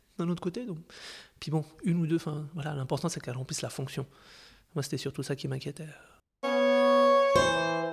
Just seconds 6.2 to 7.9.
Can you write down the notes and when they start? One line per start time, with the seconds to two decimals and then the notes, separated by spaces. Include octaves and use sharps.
6.44 B3 C#5
7.36 E3 C5